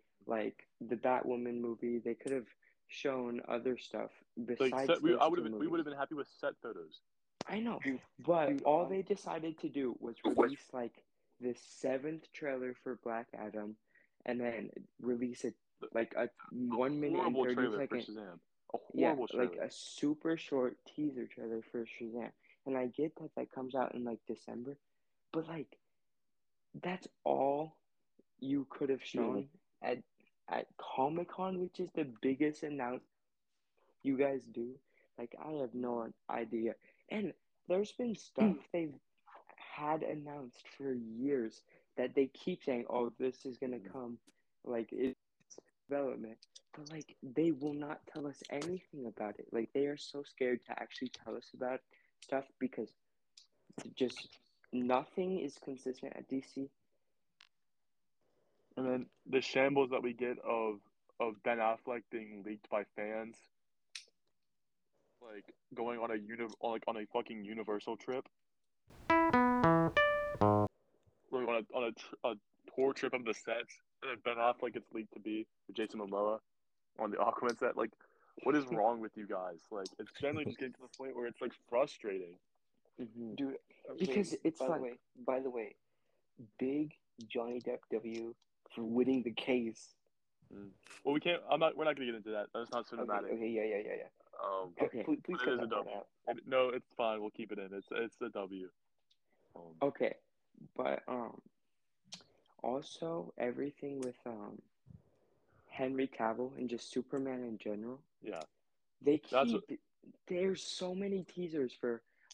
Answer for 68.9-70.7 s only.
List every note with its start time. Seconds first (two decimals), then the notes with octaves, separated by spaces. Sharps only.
69.10 E4
69.33 B3
69.64 E3
69.97 D5
70.41 G#2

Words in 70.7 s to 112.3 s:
like on a on a, tr- a tour trip of the sets, that Ben Affleck gets leaked to be Jason Momoa on the Aquaman set. Like, what is wrong with you guys? Like, it's generally just getting to the point where it's like frustrating. Mhm. Dude, Because okay, it's by like- the way, by the way, big Johnny Depp W for winning the case. Well, we can't. I'm not. We're not gonna get into that. That's not Okay, cinematic. okay, yeah, yeah, yeah, yeah. Um, Okay. Please, please But it cut is a that out. no, it's fine. We'll keep it in. It's it's a W. Um, Okay, but um, also everything with um, Henry Cavill and just Superman in general. yeah. They keep there's so many teasers for.